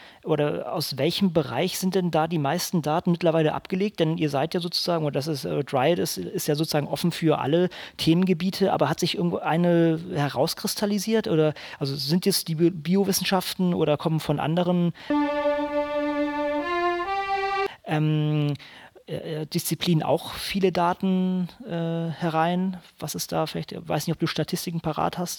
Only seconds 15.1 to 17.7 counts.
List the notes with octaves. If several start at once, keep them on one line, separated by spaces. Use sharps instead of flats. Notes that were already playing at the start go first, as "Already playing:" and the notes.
Already playing: D4
D4
F4
G4